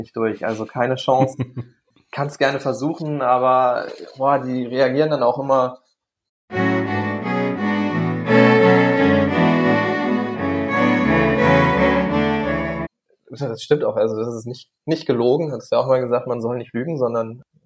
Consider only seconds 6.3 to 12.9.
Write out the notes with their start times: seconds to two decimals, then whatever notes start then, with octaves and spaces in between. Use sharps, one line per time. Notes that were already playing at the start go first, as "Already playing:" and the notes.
6.52 A2 F#3 C#4 F#4
6.87 G#2 E3 A3 D4 F#4
7.22 B2 F#3 C#4 G#4
7.56 G#2 G#3 B3 D4 F#4
7.91 A2 E3 B3
8.26 B2 A3 C#4 A4
8.61 B2 F#3 C#4
8.96 F#2 D3 G#3 C#4
9.30 G#2 E3 G#3 B3 D4 F#4
9.65 A2 G#3 D4
10.00 A2 G#3 B3
10.35 F#2 C#3 E3 A3 C#4
10.69 A2 F#3 B3 D4 C#5
11.05 D2 C#3 E3 A3
11.38 E2 C#3 F#3 C#4 B4
11.74 D2 D3 F#3 C#4
12.08 E2 D3 A3 D4
12.43 D2 C#3 E3 C#5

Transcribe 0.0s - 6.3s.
nicht durch. Also keine Chance. Kannst gerne versuchen, aber boah, die reagieren dann auch immer.